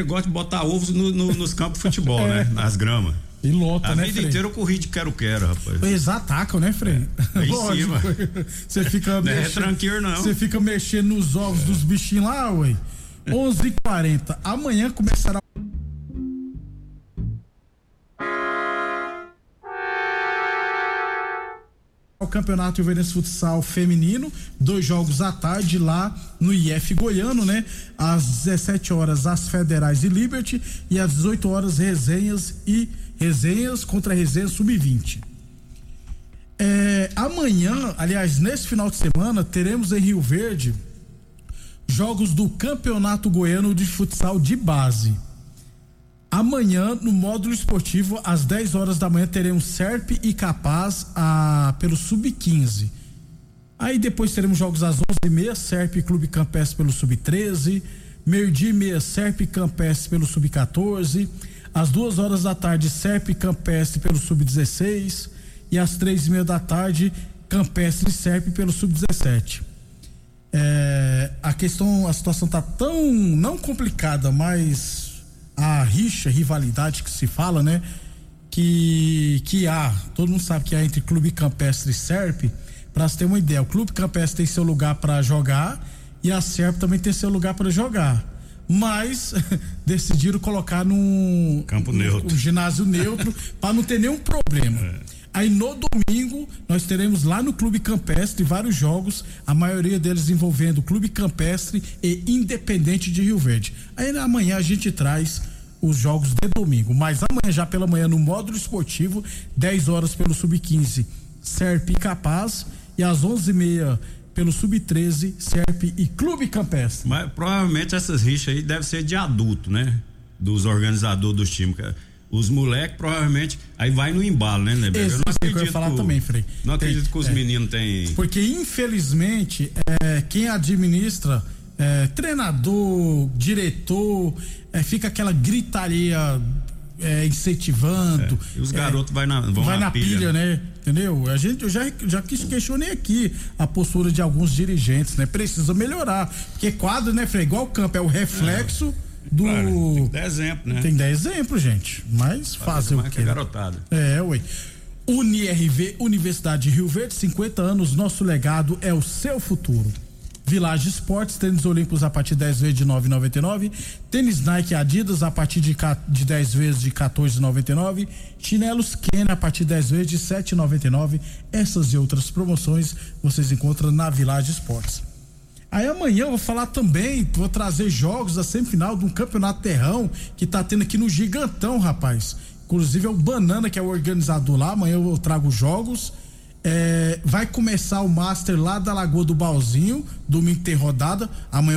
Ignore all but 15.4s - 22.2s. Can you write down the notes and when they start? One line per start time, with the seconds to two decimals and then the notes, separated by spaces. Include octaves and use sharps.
15.56 G#3
15.73 D2
16.14 C4 F4
16.54 G1
17.17 E1 A1
18.20 G#3 C#4 F4 E5
19.65 F#4 G4 A4 A#4 G#5